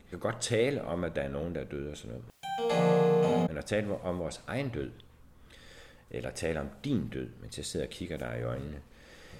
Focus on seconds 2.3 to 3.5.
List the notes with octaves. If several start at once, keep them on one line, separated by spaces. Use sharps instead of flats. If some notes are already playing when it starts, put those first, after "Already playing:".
G5
A#3
D3 D#3 F3 A#3 D4 G#4
A#1 F#2 B2 G#3